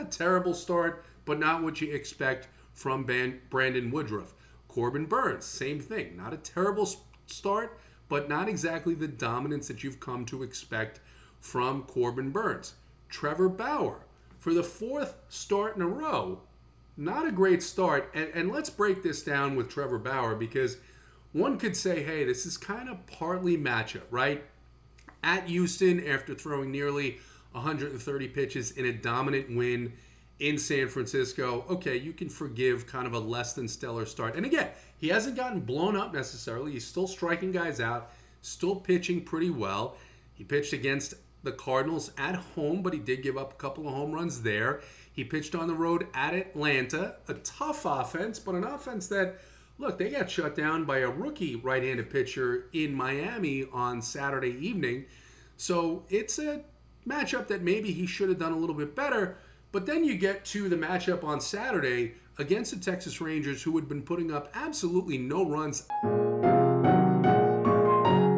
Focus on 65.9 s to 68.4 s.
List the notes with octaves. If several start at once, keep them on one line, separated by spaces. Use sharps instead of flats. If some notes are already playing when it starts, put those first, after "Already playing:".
Already playing: G#5
A#2 G#3
C3 F3 G#3 F5
C3 D#3 F#3 F#5
A#2 F3 G#3 F#5
A#2 F3 G#3 C#6
C6
C#3 F#3 A#5
G#5